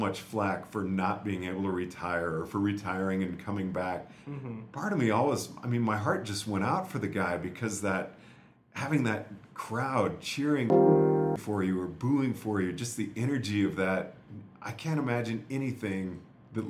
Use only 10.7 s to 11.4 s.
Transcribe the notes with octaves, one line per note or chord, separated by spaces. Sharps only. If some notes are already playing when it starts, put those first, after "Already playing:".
Already playing: D#3 G3 C4 F4
D#3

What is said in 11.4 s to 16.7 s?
for you or booing for you, just the energy of that, I can't imagine anything that